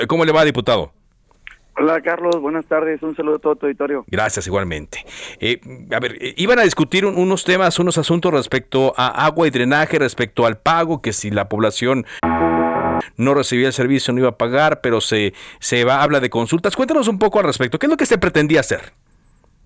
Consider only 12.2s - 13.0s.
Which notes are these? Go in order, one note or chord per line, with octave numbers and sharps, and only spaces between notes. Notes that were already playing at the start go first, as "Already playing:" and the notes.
E2
E3
E3
F1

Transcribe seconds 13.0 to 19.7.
no recibía el servicio no iba a pagar, pero se, se va, habla de consultas. Cuéntanos un poco al respecto, ¿qué es lo que se pretendía hacer?